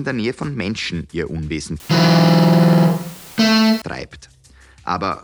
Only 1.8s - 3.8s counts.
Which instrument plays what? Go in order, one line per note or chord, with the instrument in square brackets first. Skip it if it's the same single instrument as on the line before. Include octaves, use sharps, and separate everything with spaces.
[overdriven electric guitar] E3 F#3
A3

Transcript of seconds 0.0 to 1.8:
der Nähe von Menschen ihr Unwesen